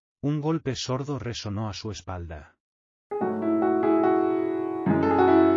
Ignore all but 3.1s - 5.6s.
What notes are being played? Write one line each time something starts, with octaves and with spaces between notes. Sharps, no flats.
G#4
G#2 F#3 A3 F#4
E4
F#4
E4 G#4
F#4
F#2 E3 G#3
A4
G#4
F#4
E4